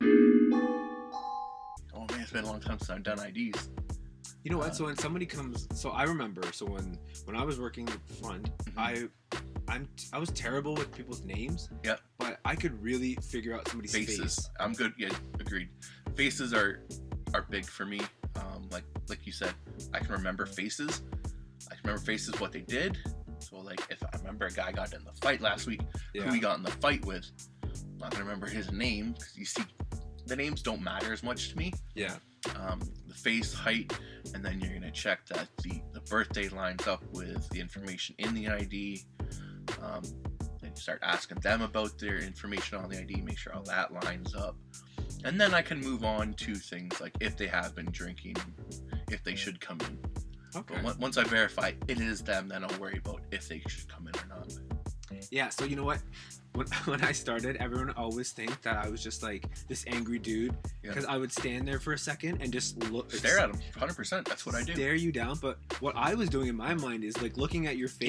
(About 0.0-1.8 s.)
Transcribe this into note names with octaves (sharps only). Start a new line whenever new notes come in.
A#3 B3 D4 D#4 F4 G#4
B4 G5 G#5 C#6 D6 A6
G5 G#5 C6